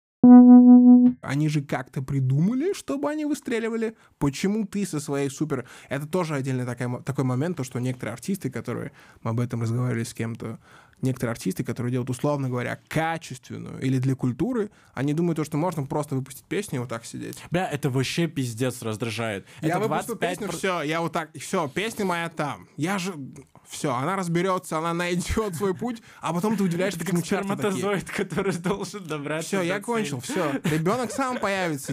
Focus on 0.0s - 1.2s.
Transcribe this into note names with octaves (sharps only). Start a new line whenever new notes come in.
B3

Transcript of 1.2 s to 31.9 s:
Они же как-то придумали, чтобы они выстреливали. Почему ты со своей супер... Это тоже отдельный такой, такой момент, то, что некоторые артисты, которые... Мы об этом разговаривали с кем-то. Некоторые артисты, которые делают, условно говоря, качественную или для культуры, они думают, то, что можно просто выпустить песню и вот так сидеть. Бля, это вообще пиздец раздражает. Я это выпустил 25 песню, все, я вот так, все, песня моя там. Я же, все, она разберется, она найдет свой путь, а потом ты удивляешься, почему как чарты такие. который должен добраться Все, я кончил, все. Ребенок сам появится.